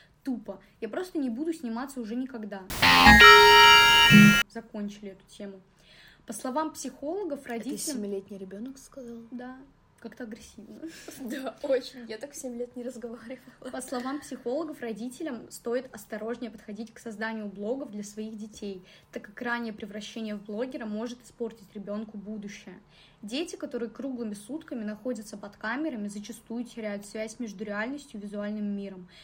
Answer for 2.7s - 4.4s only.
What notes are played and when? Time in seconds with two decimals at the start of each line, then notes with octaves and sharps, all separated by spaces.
2.83 F2
3.05 B1 A3 G#5 G#6 A#6 C7
3.21 G#4 A#5 E6 F6 D7 F#7
3.64 F#7
4.10 C#3 E3 G#3 E7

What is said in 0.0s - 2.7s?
Тупо. Я просто не буду сниматься уже никогда.